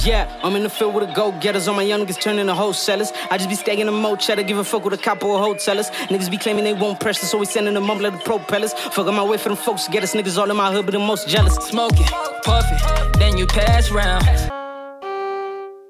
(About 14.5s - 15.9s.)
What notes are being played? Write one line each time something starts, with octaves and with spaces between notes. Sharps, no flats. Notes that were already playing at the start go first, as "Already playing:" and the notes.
Already playing: C#4
G4